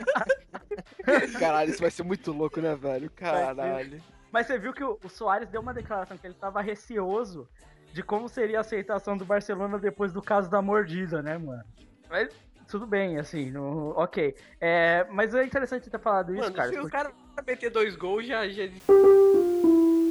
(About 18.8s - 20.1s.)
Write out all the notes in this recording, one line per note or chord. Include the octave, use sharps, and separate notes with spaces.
G4
G4
F4
E4